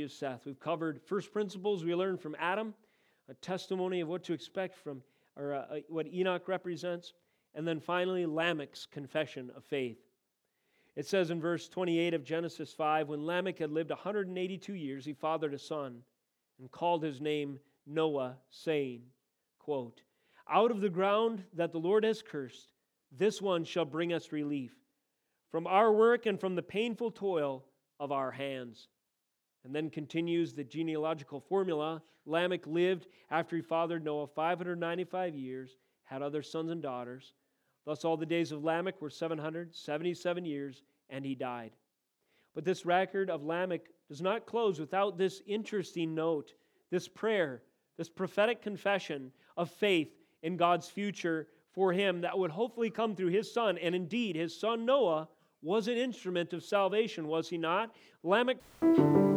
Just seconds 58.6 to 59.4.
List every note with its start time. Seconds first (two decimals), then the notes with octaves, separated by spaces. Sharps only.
58.82 E4
58.98 D3
59.15 G3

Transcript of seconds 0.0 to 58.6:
of Seth. We've covered first principles we learned from Adam a testimony of what to expect from, or uh, what Enoch represents. And then finally, Lamech's confession of faith. It says in verse 28 of Genesis 5 when Lamech had lived 182 years, he fathered a son. and called his name Noah, saying, quote, Out of the ground that the Lord has cursed, this one shall bring us relief from our work and from the painful toil of our hands. And then continues the genealogical formula Lamech lived after he fathered Noah 595 years, had other sons and daughters. Thus, all the days of Lamech were 777 years, and he died. But this record of Lamech does not close without this interesting note, this prayer, this prophetic confession of faith in God's future for him that would hopefully come through his son. And indeed, his son Noah was an instrument of salvation, was he not? Lamech